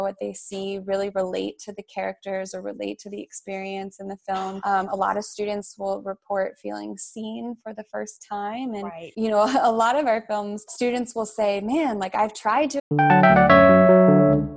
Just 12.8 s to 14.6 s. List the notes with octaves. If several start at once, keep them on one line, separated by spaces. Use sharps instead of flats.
D3
G5
F#3 F#5 A5
E5 G5
D2
D5 F#5
F#2 C#5 E5
F#3
F#3
D3
C#2